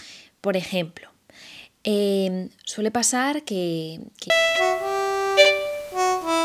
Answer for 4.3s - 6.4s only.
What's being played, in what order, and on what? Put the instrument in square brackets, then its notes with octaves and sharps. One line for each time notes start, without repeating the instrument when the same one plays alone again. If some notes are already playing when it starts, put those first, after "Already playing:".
Already playing: [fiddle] E5
[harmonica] F#4
G4
[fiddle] D5
[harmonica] F#4
E4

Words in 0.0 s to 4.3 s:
Por ejemplo, Em, suele pasar que,